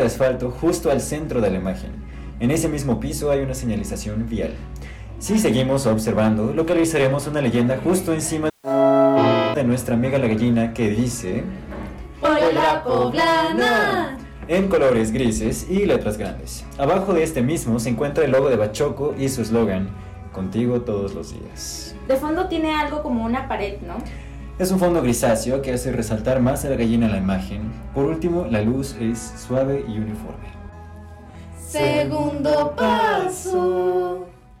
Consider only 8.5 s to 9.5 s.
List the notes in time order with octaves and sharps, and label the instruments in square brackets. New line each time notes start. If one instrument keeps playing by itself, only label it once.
[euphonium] C#3 [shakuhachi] E5
[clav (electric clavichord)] A#2 F4 A4 [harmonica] E4 G#4 C5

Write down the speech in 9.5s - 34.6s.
de nuestra amiga la gallina que dice Polera poblana. en colores grises y letras grandes. Abajo de este mismo se encuentra el logo de Bachoco y su eslogan, contigo todos los días. De fondo tiene algo como una pared, ¿no? Es un fondo grisáceo que hace resaltar más a la gallina en la imagen. Por último, la luz es suave y uniforme. Segundo paso.